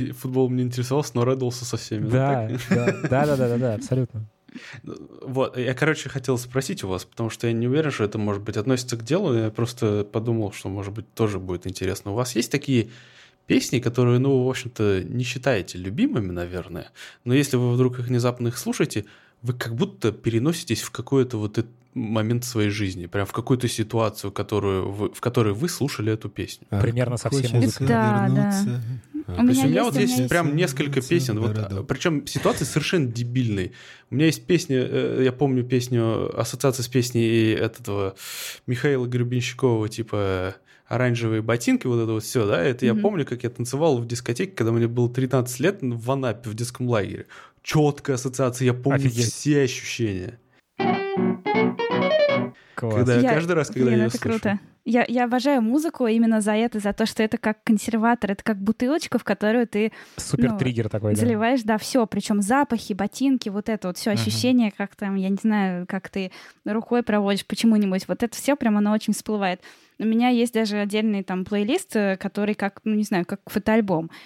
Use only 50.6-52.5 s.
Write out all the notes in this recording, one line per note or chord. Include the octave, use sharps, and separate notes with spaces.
A#2 F#3 F#4 G4
G4
A#2 F#3
G#4
B2 F#3 A4
A#4
B2 F#3 B4
C#5
D#5
D5
B2 G3 C#5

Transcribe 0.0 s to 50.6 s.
футболом не интересовался, но радовался со всеми. Да, да, да, да, да, да, абсолютно. Вот, я, короче, хотел спросить у вас, потому что я не уверен, что это, может быть, относится к делу. Я просто подумал, что, может быть, тоже будет интересно. У вас есть такие песни, которые, ну, в общем-то, не считаете любимыми, наверное, но если вы вдруг их внезапно их слушаете, вы как будто переноситесь в какой-то вот момент своей жизни, прям в какую-то ситуацию, которую вы, в которой вы слушали эту песню. А, Примерно со всей музыкой. Да, да. А. У То есть у меня вот есть, есть прям несколько песен, вот, причем ситуации совершенно дебильные. У меня есть песня, э, я помню песню, ассоциация с песней этого Михаила Гребенщикова, типа оранжевые ботинки, вот это вот все, да, это mm-hmm. я помню, как я танцевал в дискотеке, когда мне было 13 лет в Анапе в детском лагере. Четкая ассоциация, я помню Офигеть. все ощущения.